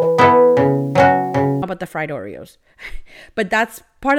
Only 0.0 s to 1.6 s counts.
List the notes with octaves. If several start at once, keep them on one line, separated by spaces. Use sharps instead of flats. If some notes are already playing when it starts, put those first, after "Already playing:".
Already playing: E3
B3 E4 A4
C#3
F#3 C#4 F#4
C#3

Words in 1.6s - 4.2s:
about the fried Oreos. but that's part